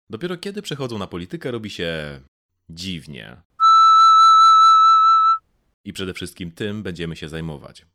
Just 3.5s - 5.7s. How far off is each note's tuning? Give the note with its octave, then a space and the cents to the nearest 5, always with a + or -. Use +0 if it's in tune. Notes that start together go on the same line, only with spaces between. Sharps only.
E6 +5